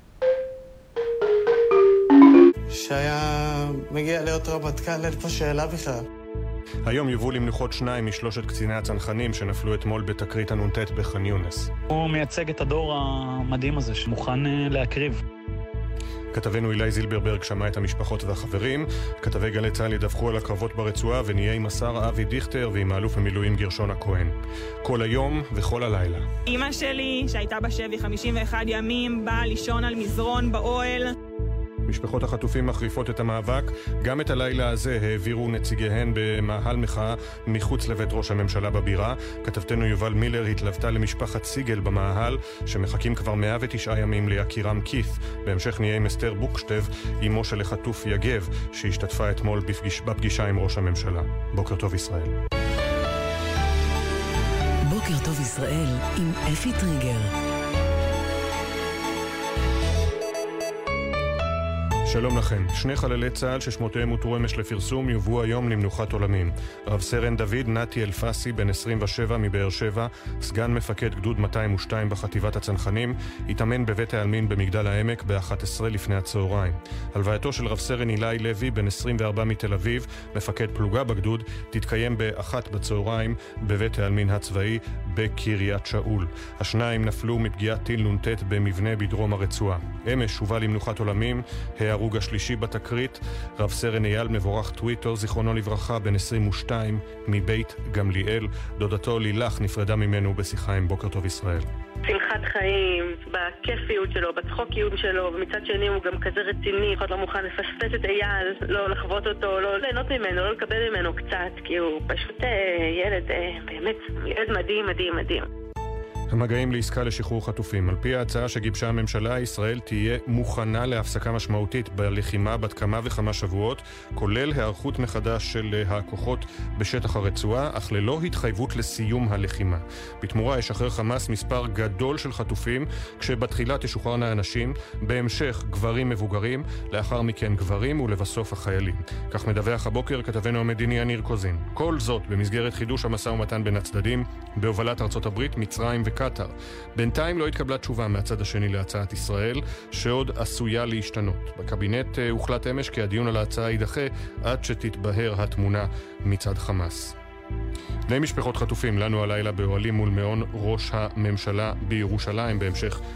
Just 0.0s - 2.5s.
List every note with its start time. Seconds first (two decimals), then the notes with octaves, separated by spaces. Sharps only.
0.22 C5
0.96 A#4
1.22 G#4
1.47 A#4
1.71 G4
2.10 C#4
2.22 E4
2.34 F4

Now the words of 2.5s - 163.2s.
שהיה מגיע להיות רמטכ"ל, אין פה שאלה בכלל. היום יובאו למנוחות שניים משלושת קציני הצנחנים שנפלו אתמול בתקרית הנ"ט בח'אן יונס. הוא מייצג את הדור המדהים הזה שמוכן אה, להקריב. כתבנו אילי זילברברג שמע את המשפחות והחברים. כתבי גלי צה"ל ידווחו על הקרבות ברצועה ונהיה עם השר אבי דיכטר ועם האלוף במילואים גרשון הכהן. כל היום וכל הלילה. אימא שלי, שהייתה בשבי 51 ימים, באה לישון על מזרון באוהל. משפחות החטופים מחריפות את המאבק. גם את הלילה הזה העבירו נציגיהן במאהל מחאה מחוץ לבית ראש הממשלה בבירה. כתבתנו יובל מילר התלוותה למשפחת סיגל במאהל, שמחכים כבר 109 ימים ליקירם כיף. בהמשך נהיה עם אסתר בוקשטב, אמו של החטוף יגב, שהשתתפה אתמול בפגיש, בפגישה עם ראש הממשלה. בוקר טוב ישראל. בוקר טוב ישראל עם אפי טריגר. שלום לכם. שני חללי צה"ל ששמותיהם הותרו אמש לפרסום יובאו היום למנוחת עולמים. רב סרן דוד נתי אלפסי, בן 27 מבאר שבע, סגן מפקד גדוד 202 בחטיבת הצנחנים, התאמן בבית העלמין במגדל העמק ב-11 לפני הצהריים. הלווייתו של רב סרן אילי לוי, בן 24 מתל אביב, מפקד פלוגה בגדוד, תתקיים ב-1 בצהריים בבית העלמין הצבאי בקריית שאול. השניים נפלו מפגיעת טיל נ"ט במבנה בדרום הרצועה. אמש הובא למנוחת עולמים, ההרוג השלישי בתקרית, רב סרן אייל מבורך טוויטו, זיכרונו לברכה, בן 22, מבית גמליאל. דודתו לילך נפרדה ממנו בשיחה עם בוקר טוב ישראל. שמחת חיים, בכיפיות שלו, בצחוקיות שלו, ומצד שני הוא גם כזה רציני, אחד לא מוכן לפספס את אייל, לא לחוות אותו, לא ליהנות ממנו, לא לקבל ממנו קצת, כי הוא פשוט אה, ילד, אה, באמת, ילד מדהים, מדהים, מדהים. המגעים לעסקה לשחרור חטופים. על פי ההצעה שגיבשה הממשלה, ישראל תהיה מוכנה להפסקה משמעותית בלחימה בת כמה וכמה שבועות, כולל היערכות מחדש של הכוחות בשטח הרצועה, אך ללא התחייבות לסיום הלחימה. בתמורה ישחרר חמאס מספר גדול של חטופים, כשבתחילה תשוחררנה הנשים, בהמשך גברים מבוגרים, לאחר מכן גברים ולבסוף החיילים. כך מדווח הבוקר כתבנו המדיני יניר קוזין. כל זאת במסגרת חידוש המשא ומתן בין הצדדים, בהובלת ארצות הברית, מצרים וקטאר. קטאר. בינתיים לא התקבלה תשובה מהצד השני להצעת ישראל, שעוד עשויה להשתנות. בקבינט אה, הוחלט אמש כי הדיון על ההצעה יידחה עד שתתבהר התמונה מצד חמאס. בני משפחות חטופים לנו הלילה באוהלים מול מעון ראש הממשלה בירושלים, בהמשך